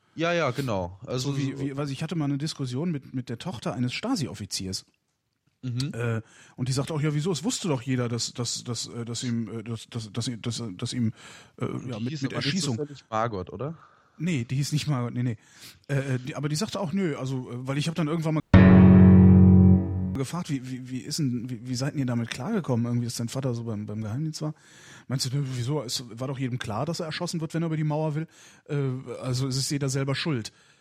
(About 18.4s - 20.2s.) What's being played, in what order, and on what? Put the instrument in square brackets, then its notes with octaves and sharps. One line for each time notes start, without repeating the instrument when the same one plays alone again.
[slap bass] F#2 A2 C#3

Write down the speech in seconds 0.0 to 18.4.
Ja, ja, genau. Also So wie, wie, weiß ich hatte mal eine Diskussion mit, mit der Tochter eines Stasi-Offiziers. Mhm. Äh, und die sagt auch, ja, wieso? Es wusste doch jeder, dass, dass, dass, äh, dass ihm, äh, dass, dass, dass, dass, dass ihm äh, ja, die mit, hieß mit aber nicht Erschießung. zufällig Margot, oder? Nee, die hieß nicht mal, nee, nee. Äh, die, aber die sagte auch, nö, also, äh, weil ich habe dann irgendwann mal